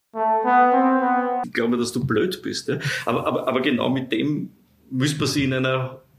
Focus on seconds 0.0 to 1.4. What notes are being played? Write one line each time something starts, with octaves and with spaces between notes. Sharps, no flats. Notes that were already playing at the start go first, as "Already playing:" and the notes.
A3
B3
C4
B3